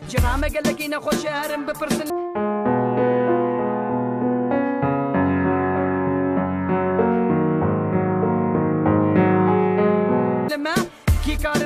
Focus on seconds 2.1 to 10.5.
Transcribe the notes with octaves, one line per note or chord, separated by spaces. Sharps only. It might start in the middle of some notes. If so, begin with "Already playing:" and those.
Already playing: F4
G#3
B2
B3
F4
G#3
B2
B3
C#4
C#3
F#2
F#3
C#4
C#3
F#2
F#3
A#3
D#3
G#2
F#3
A#3
D#3
G#2
F#3
G#4
G#3
B2